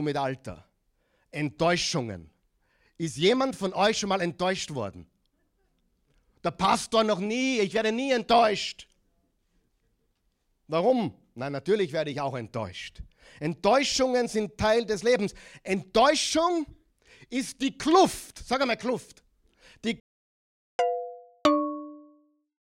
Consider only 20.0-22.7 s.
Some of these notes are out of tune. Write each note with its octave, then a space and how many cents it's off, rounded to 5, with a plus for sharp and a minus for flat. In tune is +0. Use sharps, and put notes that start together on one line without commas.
B4 +0 F5 +0
D4 +30 D5 +0 C#6 +0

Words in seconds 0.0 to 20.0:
mit Alter. Enttäuschungen. Ist jemand von euch schon mal enttäuscht worden? Der Pastor noch nie, ich werde nie enttäuscht. Warum? Nein, natürlich werde ich auch enttäuscht. Enttäuschungen sind Teil des Lebens. Enttäuschung ist die Kluft, sag einmal Kluft. Die